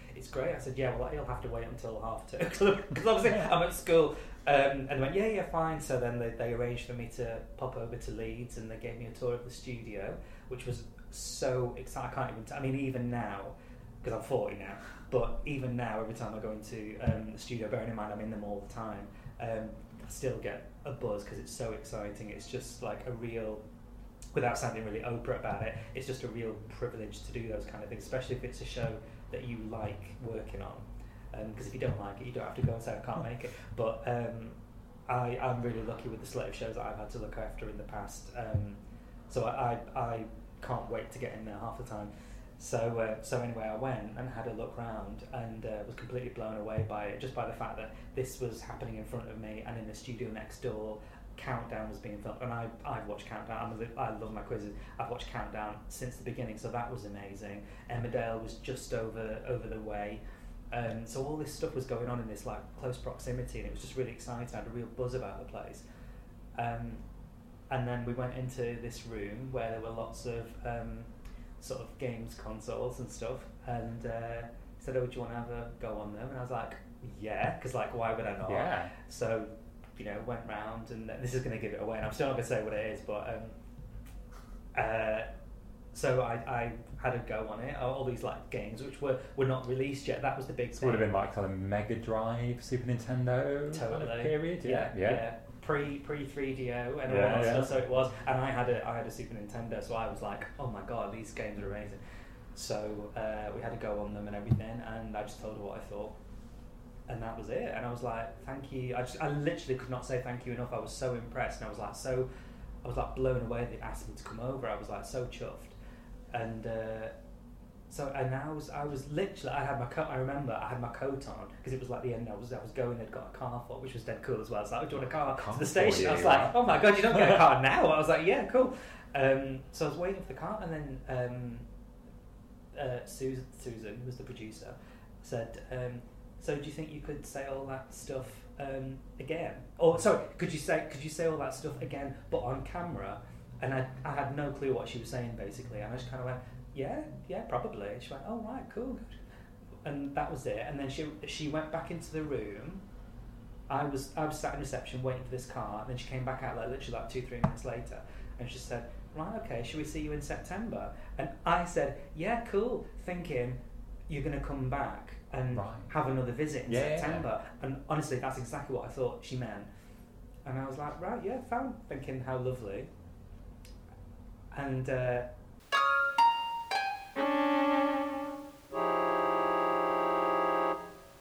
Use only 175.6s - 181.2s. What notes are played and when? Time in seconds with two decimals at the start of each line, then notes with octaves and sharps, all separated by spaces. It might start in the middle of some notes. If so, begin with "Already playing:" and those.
175.72 C#5 D#6 F6
176.18 A#5
176.71 G5 G#5
177.16 C#4 D4
178.72 F3 D#4 E4 G4 G#4 C#5